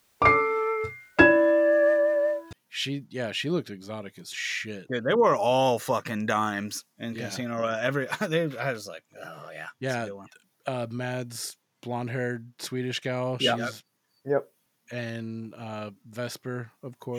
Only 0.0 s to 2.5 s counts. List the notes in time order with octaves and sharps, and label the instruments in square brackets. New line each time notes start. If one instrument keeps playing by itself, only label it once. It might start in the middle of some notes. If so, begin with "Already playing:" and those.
[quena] A4 [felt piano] D6 C7
[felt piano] E4 G#6 E7 [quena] D5